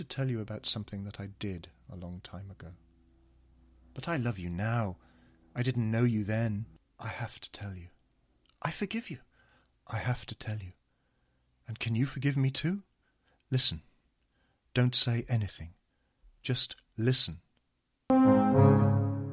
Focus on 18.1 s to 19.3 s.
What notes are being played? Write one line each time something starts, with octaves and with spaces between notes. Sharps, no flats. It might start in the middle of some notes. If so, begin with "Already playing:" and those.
Already playing: C4
G#2
G#2 C#3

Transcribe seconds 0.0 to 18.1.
tell you about something that I did a long time ago. But I love you now. I didn't know you then. I have to tell you. I forgive you. I have to tell you. And can you forgive me too? Listen. Don't say anything. Just listen.